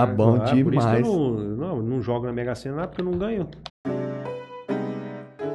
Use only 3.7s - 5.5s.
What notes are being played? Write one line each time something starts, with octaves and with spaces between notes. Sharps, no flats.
C3 F#3 G#3 D4
B4
C3 G3 G#3 B3 D#4
D3 E4 G#4